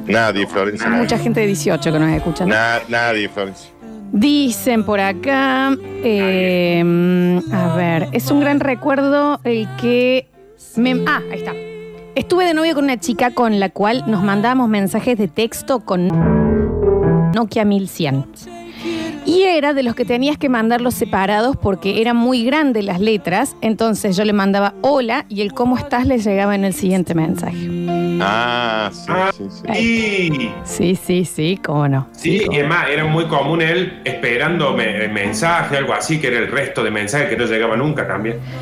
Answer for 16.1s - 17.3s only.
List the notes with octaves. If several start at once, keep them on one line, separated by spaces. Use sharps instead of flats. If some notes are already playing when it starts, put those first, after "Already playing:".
Already playing: E3
D2
E1
E1
G3
E3